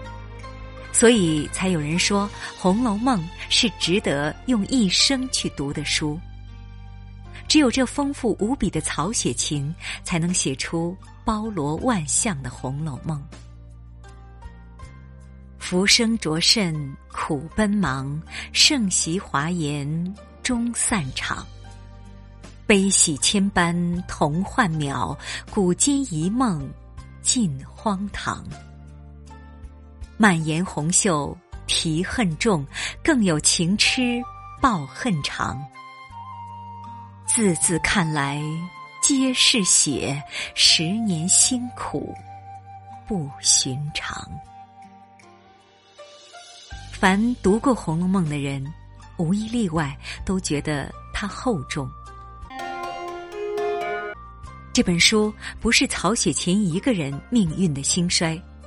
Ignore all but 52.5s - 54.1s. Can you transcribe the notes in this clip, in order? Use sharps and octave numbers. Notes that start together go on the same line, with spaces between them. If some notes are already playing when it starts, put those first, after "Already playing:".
Already playing: C4
F4
F4
F4
G#4
F4
G#3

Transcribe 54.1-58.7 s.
这本书不是曹雪芹一个人命运的兴衰，